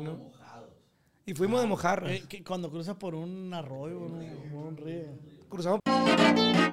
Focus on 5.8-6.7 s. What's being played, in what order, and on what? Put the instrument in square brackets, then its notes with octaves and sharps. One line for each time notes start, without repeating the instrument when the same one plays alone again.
[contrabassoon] A#1 [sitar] C4
[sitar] G#3 D#4 F4
[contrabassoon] A#1 [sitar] G3 D4 E4
[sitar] A4
F3 C#4 D#4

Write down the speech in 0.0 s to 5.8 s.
no. Y fuimos de mojarras. Eh, que cuando cruzas por un arroyo, por un, por un río. Cruzamos